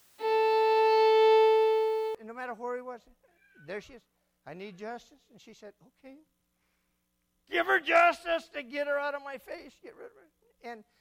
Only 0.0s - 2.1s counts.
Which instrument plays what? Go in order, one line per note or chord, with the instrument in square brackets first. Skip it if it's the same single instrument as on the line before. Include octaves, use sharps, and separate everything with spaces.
[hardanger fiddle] A4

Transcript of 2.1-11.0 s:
And no matter where he was, there she is. I need justice. And she said, okay. Give her justice to get her out of my face. Get rid of her. And